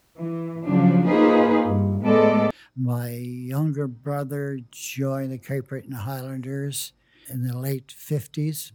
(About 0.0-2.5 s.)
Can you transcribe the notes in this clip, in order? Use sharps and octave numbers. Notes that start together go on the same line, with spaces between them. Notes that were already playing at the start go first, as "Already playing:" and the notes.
E3
C#3 F3 F#3 D4
A#3 D#4 F4 G#4 B4 C5
G2
A2 G#3 B3 A4 D5